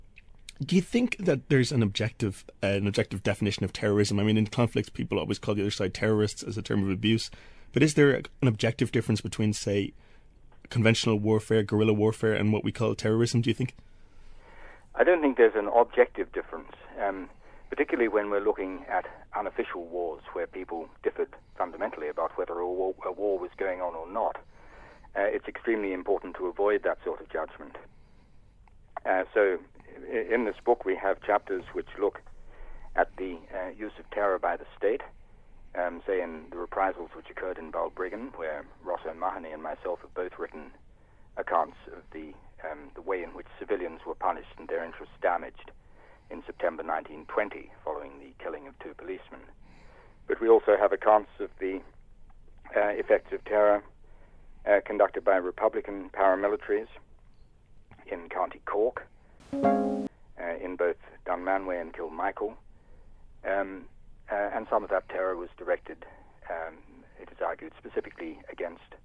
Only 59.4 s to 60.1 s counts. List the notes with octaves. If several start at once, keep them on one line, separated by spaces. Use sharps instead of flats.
C#4
G#3 C4 G#4 C#5 F5